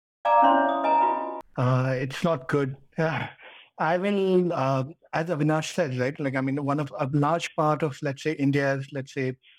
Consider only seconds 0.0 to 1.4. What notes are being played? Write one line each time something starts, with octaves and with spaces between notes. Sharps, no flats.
D5 F5 G#5 A#5 D6 E6
C#4 E4 C5 C#5 E5 C6
D#6
B4 D#5 G#5 A#5
F4 F#4 B4 B5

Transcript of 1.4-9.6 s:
Uh, it's not good. I will, uh, as Avinash said, right? Like, I mean, one of a large part of, let's say, India's, let's say,